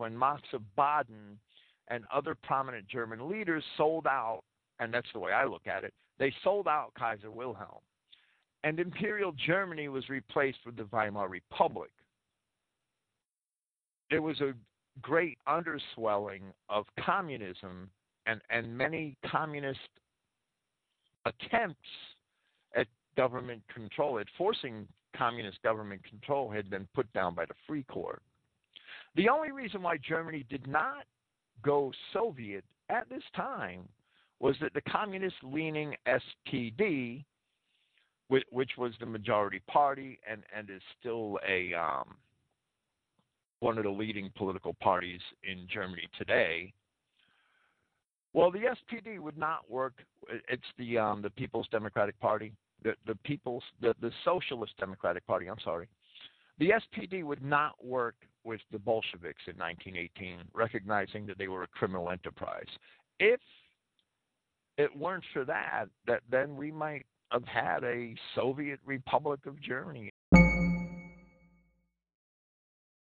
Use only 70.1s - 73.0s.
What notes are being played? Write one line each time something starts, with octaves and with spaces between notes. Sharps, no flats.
A1 F3 C#7